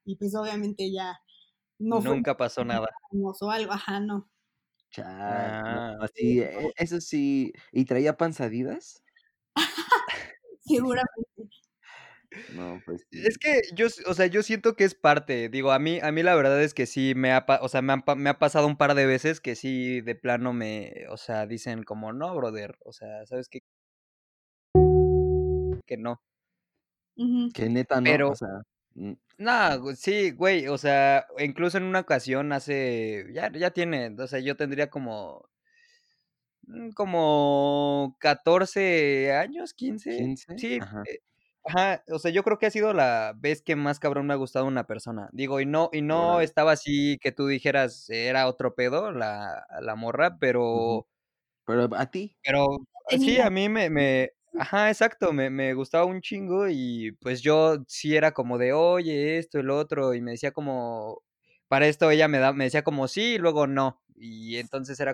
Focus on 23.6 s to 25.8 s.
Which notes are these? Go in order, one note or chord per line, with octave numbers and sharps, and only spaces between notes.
D#2 F#4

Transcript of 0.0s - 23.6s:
Y pues obviamente ya no fue nunca pasó nada. hermoso o algo, ajá, no. Chale, Ah, no, así, eh, eso sí. ¿Y traía panzadidas? Seguramente. No, pues sí. Es que yo, o sea, yo siento que es parte, digo, a mí, a mí la verdad es que sí me ha, o sea, me, han pa- me ha pasado un par de veces que sí de plano me, o sea, dicen como, no, brother, o sea, ¿sabes qué?